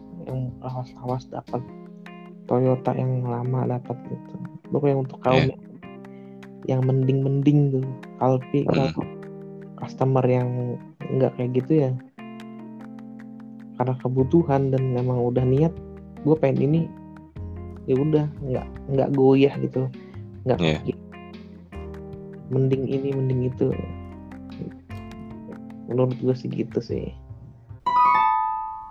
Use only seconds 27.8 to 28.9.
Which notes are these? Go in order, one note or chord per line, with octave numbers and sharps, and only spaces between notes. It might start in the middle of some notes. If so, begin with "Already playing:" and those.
B5
D#6
C#6
A5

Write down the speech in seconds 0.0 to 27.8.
yang lawas-lawas dapat Toyota yang lama dapat gitu pokoknya untuk kaum Iya. yang, yang mending-mending tuh Alpi Hmm. kalau customer yang nggak kayak gitu ya karena kebutuhan dan memang udah niat gue pengen ini ya udah nggak nggak goyah gitu. Nggak pikir, mending ini mending itu. Menurut gue sih gitu sih.